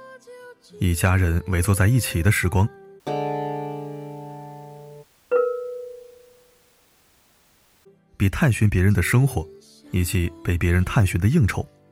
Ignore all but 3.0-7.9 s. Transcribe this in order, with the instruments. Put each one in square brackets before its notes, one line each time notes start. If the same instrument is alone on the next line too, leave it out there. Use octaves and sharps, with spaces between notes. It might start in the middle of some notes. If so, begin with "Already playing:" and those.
[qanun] D3 G#3
[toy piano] A#4 B4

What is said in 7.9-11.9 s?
比探寻别人的生活，以及被别人探寻的应酬，